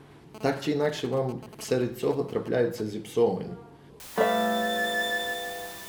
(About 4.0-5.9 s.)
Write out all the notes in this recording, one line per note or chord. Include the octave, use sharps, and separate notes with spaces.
A2 G3 A3 B4 E5 F5 A6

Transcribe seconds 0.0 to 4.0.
так чи інакше вам серед цього трапляються зіпсовані,